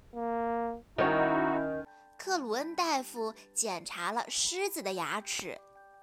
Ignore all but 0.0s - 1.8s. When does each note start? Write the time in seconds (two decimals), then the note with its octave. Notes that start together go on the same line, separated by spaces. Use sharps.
0.15 A#3
0.98 D#3 C#4 D#4 E4 F#4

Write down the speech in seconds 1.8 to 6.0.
克鲁恩大夫检查了狮子的牙齿。